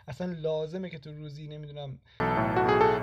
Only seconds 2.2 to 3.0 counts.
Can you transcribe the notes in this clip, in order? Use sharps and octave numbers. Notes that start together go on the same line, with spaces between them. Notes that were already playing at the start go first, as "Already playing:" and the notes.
Already playing: B1 E3 A4
A2
F#4
B1 G#4
A4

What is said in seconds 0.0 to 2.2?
اصلا لازمه که تو روزی نمی‌دونم